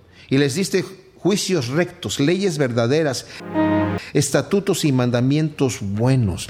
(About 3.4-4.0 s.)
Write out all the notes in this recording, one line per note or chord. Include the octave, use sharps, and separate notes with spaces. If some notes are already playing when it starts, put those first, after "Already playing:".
Already playing: G2 F3 G#3
D#4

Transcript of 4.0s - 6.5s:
estatutos y mandamientos buenos.